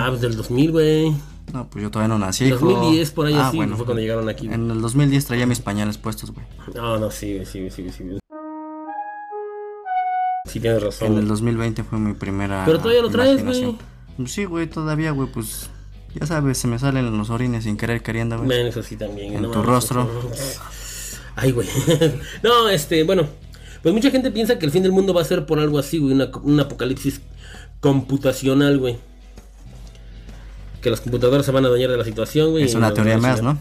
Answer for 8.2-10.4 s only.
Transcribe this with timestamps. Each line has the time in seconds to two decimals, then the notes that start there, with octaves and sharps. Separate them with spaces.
8.31 D#4
8.87 G#5
9.32 G#4
9.85 F#5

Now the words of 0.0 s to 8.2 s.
Ah, pues del 2000, güey. No, pues yo todavía no nací. hijo. 2010, por ahí Ah, así, bueno. fue cuando llegaron aquí. güey. En el 2010 traía mis pañales puestos, güey. No, no, sí, güey, sí, güey, sí, güey, sí, güey.